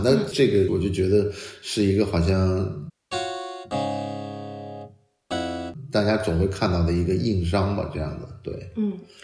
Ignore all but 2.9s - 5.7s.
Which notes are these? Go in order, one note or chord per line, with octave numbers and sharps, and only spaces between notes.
F4 F#4 C#5
G#2 C#3
F2 E4 F#5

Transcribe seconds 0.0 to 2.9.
那这个我就觉得是一个好像